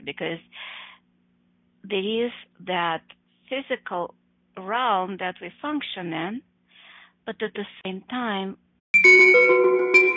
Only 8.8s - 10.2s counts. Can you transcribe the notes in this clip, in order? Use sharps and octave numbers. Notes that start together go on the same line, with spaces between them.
D7
F#4 C#7
F#4
B4
F#4
F#4
F#4
F#4 D7